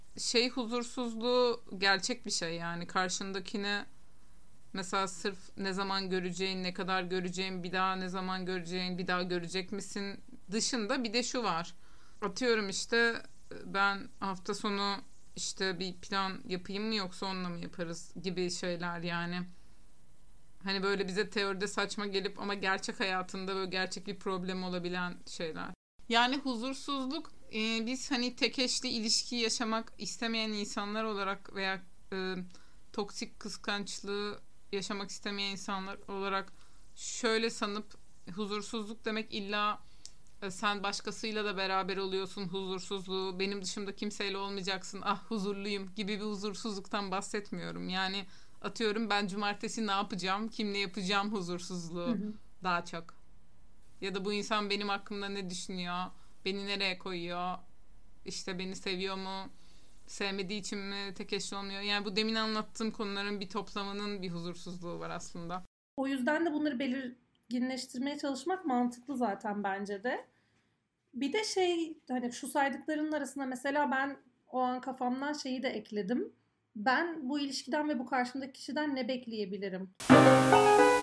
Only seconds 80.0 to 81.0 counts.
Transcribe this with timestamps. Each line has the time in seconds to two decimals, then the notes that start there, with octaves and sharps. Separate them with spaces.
80.10 C3 D#3 D#4 C5 D5
80.26 C5 G5
80.52 G#4 F#5 A5 A#5
80.66 G#5
80.78 D4 B4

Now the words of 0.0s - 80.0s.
şey huzursuzluğu gerçek bir şey yani karşındakini mesela sırf ne zaman göreceğin, ne kadar göreceğin, bir daha ne zaman göreceğin, bir daha görecek misin dışında bir de şu var. Atıyorum işte ben hafta sonu işte bir plan yapayım mı yoksa onunla mı yaparız gibi şeyler yani. Hani böyle bize teoride saçma gelip ama gerçek hayatında böyle gerçek bir problem olabilen şeyler. Yani huzursuzluk e, biz hani tek eşli ilişki yaşamak istemeyen insanlar olarak veya e, toksik kıskançlığı yaşamak istemeyen insanlar olarak şöyle sanıp huzursuzluk demek illa e, sen başkasıyla da beraber oluyorsun huzursuzluğu benim dışımda kimseyle olmayacaksın ah huzurluyum gibi bir huzursuzluktan bahsetmiyorum. Yani atıyorum ben cumartesi ne yapacağım kimle yapacağım huzursuzluğu hı hı. daha çok. Ya da bu insan benim hakkımda ne düşünüyor beni nereye koyuyor işte beni seviyor mu sevmediği için mi tek olmuyor? Yani bu demin anlattığım konuların bir toplamının bir huzursuzluğu var aslında. O yüzden de bunları belirginleştirmeye çalışmak mantıklı zaten bence de. Bir de şey hani şu saydıklarının arasında mesela ben o an kafamdan şeyi de ekledim. Ben bu ilişkiden ve bu karşımdaki kişiden ne bekleyebilirim?